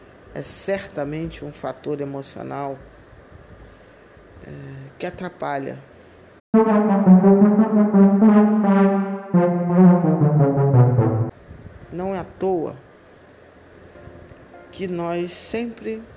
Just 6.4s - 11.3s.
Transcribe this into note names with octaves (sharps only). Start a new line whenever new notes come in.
A3
A3
G#3
G3
F#3
G3
G#3
A3
G#3
G3
A3
G#3
G3
F3
F3
F#3
F3
D#3
D3
C#3
C#3
B2
A2